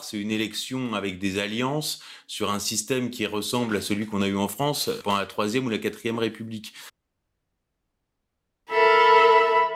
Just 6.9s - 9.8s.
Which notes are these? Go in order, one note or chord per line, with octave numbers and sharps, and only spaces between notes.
A4 A#4 E5 B5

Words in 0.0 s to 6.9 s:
c'est une élection avec des alliances sur un système qui ressemble à celui qu'on a eu en France pendant la troisième ou la quatrième République.